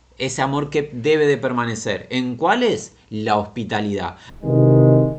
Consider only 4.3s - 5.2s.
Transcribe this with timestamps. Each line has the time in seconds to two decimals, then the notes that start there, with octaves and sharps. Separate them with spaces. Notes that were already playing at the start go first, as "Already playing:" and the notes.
4.43 C3 D#3 E3 G#3